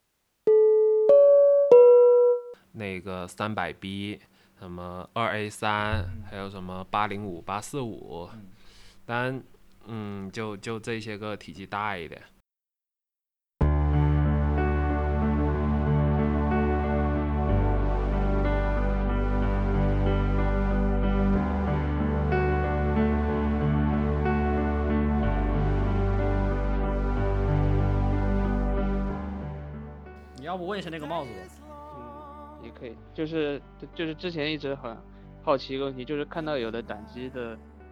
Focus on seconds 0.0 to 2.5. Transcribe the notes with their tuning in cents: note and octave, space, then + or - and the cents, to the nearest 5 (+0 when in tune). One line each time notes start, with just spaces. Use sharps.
A4 -30
C#5 +40
B4 -25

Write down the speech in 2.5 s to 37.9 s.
那个三百 B，什么二 A 三，还有什么八零五、八四五，当然，嗯，就就这些个体积大一点。要不问一下那个帽子？嗯，也可以，就是就是之前一直很好奇一个问题，就是看到有的胆机的